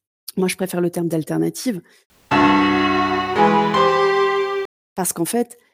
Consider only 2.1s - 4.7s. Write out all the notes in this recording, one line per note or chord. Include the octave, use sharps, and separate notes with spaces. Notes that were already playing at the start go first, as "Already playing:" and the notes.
C2 G2 F#4 A5
E3 G#3 B4
G4 C5 C6